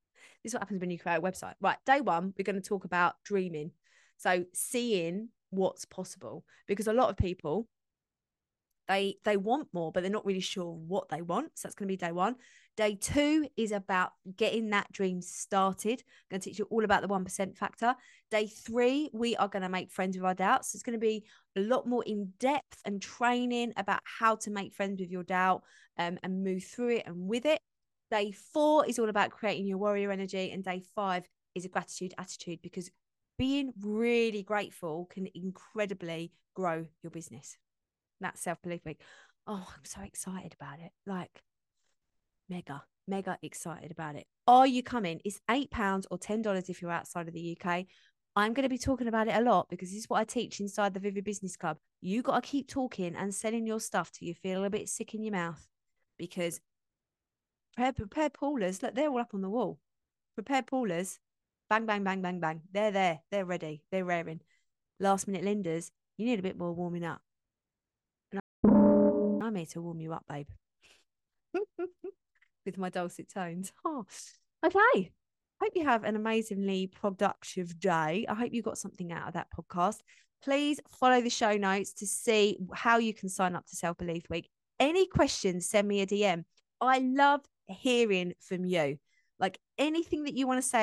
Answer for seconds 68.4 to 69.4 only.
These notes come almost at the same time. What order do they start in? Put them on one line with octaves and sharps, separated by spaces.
G#3 A#3 C#4 D4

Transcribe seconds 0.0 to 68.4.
this is what happens when you create a website. Right, day one, we're going to talk about dreaming. So seeing what's possible because a lot of people they they want more but they're not really sure what they want so that's going to be day one. Day two is about getting that dream started. I'm going to teach you all about the 1% factor. Day three we are going to make friends with our doubts. So it's going to be a lot more in depth and training about how to make friends with your doubt um, and move through it and with it. Day four is all about creating your warrior energy and day five is a gratitude attitude because being really grateful can incredibly grow your business. That's self belief week. Oh, I'm so excited about it. Like, mega, mega excited about it. Are you coming? It's £8 or $10 if you're outside of the UK. I'm going to be talking about it a lot because this is what I teach inside the Vivid Business Club. You got to keep talking and selling your stuff till you feel a bit sick in your mouth because prepare, prepared poolers, look, they're all up on the wall. Prepare poolers Bang, bang, bang, bang, bang. They're there. They're ready. They're raring. Last minute Lindas, you need a bit more warming up. And